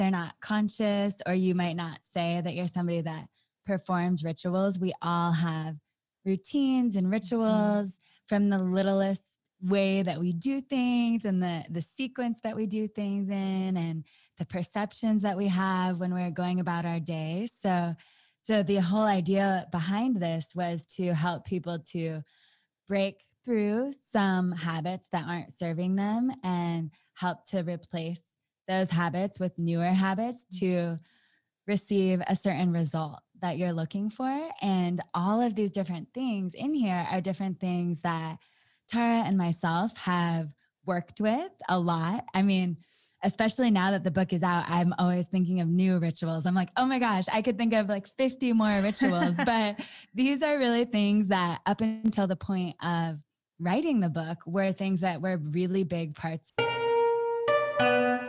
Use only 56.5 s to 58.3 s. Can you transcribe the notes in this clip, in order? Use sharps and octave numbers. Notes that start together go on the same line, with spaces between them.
A#4
D5
B3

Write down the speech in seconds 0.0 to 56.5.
they're not conscious or you might not say that you're somebody that performs rituals, we all have routines and rituals mm-hmm. from the littlest way that we do things and the the sequence that we do things in and the perceptions that we have when we're going about our day. So so the whole idea behind this was to help people to break through some habits that aren't serving them and help to replace those habits with newer habits to receive a certain result that you're looking for. And all of these different things in here are different things that Tara and myself have worked with a lot. I mean, especially now that the book is out, I'm always thinking of new rituals. I'm like, oh my gosh, I could think of like 50 more rituals. but these are really things that up until the point of writing the book were things that were really big parts